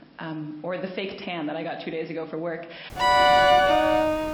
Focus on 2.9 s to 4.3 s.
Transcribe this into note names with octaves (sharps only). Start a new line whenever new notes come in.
D5 F#5 B5
D#4